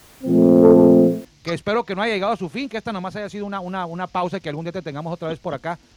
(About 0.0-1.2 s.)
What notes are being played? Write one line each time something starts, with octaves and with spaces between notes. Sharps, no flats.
A#2 F3 A3 C4
A4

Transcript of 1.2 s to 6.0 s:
que espero que no haya llegado a su fin, que esta nomás haya sido una, una, una pausa y que algún día te tengamos otra vez por acá.